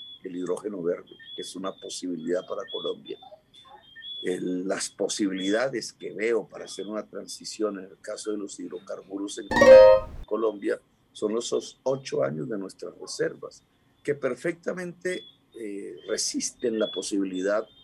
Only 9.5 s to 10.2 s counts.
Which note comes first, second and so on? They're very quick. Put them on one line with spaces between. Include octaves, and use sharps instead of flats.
A5 A#5 C#5 C5 D#5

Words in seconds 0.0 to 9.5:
el hidrógeno verde, que es una posibilidad para Colombia las posibilidades que veo para hacer una transición en el caso de los hidrocarburos en